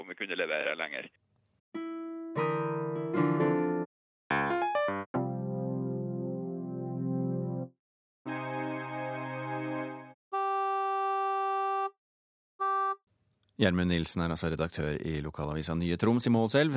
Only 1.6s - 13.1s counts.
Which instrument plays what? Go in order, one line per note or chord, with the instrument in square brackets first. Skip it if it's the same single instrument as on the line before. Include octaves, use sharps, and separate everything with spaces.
[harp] E4
D3 E3 A#4 B5 D#6 G6
E4
D3 E3 F3 D4 F4
C4 D4 F4 A4 D5
[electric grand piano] C#2
F4
G#5
D5
G2
[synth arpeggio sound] C3 F3 G3 C4
[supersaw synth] C3 D#4 C5 G#5 C#7
[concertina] G4
G4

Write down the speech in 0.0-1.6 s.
om vi kunne levere lenger.